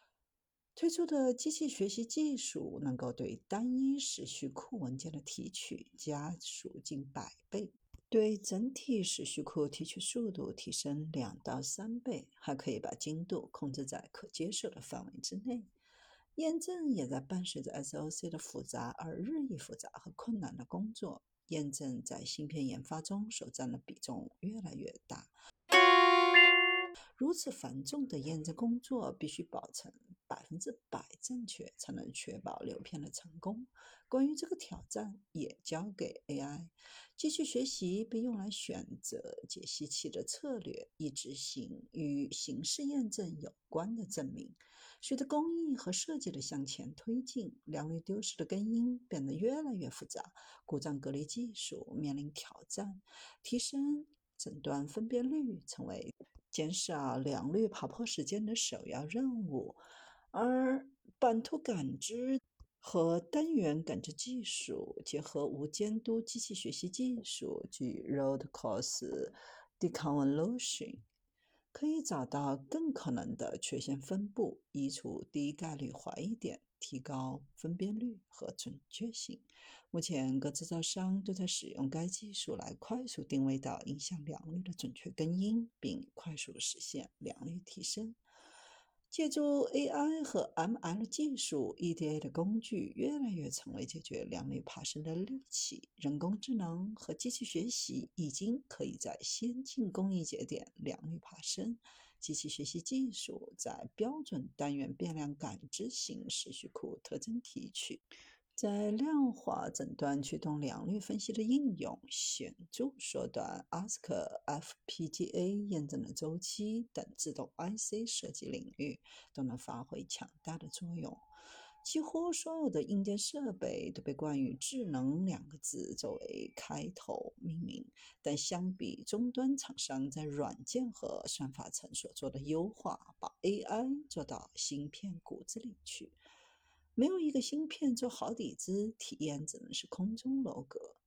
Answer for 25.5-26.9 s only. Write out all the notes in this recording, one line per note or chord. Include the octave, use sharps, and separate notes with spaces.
F4 F#4 C#5
A6 C7 F7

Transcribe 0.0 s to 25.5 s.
推出的机器学习技术能够对单一时序库文件的提取加速近百倍，对整体时序库提取速度提升两到三倍，还可以把精度控制在可接受的范围之内。验证也在伴随着 SOC 的复杂而日益复杂和困难的工作。验证在芯片研发中所占的比重越来越大，